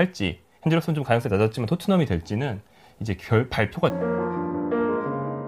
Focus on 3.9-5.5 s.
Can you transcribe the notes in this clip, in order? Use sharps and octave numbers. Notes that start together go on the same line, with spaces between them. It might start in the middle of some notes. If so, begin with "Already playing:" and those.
Already playing: F2 D#3 C#4
A#3
F3
G2
G2
A#3
G#3
C#3
D#4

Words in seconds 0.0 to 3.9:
할지 현재로서는 좀 가능성이 낮았지만 토트넘이 될지는 이제 결 발표가